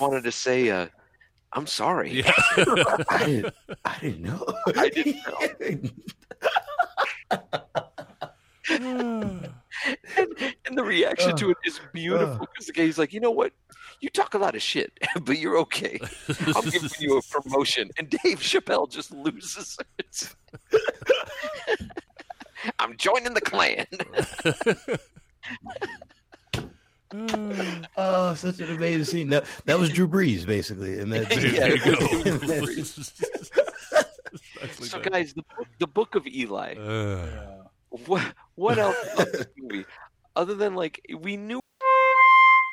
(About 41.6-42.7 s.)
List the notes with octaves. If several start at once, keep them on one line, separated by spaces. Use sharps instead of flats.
C5
C6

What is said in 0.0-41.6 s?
wanted to say. Uh, I'm sorry. Yeah. I didn't, I didn't know. I didn't and, and the reaction to it is beautiful because the guy's like, you know what? You talk a lot of shit, but you're okay. I'm giving you a promotion. And Dave Chappelle just loses it. I'm joining the clan. oh, such an amazing scene. That, that was Drew Brees, basically. And that, Yeah. There you go. So, guys, the, book- the book of Eli. Uh, what what else movie other than like we knew